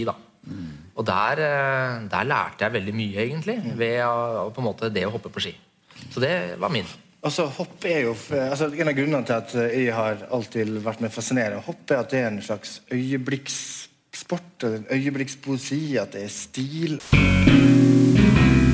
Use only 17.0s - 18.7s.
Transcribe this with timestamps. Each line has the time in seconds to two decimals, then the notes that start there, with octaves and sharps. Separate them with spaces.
17.12 F#1 C#3
17.47 B2 E3 C4 C#4
18.15 B1 C3 G#3
18.35 C2 B2 E3